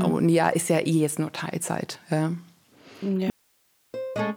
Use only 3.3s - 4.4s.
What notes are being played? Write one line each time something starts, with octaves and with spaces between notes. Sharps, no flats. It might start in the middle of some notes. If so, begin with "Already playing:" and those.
C5
G#3 A3 C#4 G#4 A4 D#5